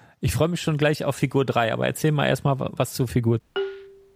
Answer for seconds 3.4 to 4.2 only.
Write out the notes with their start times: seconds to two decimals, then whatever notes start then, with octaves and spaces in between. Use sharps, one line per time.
3.56 G4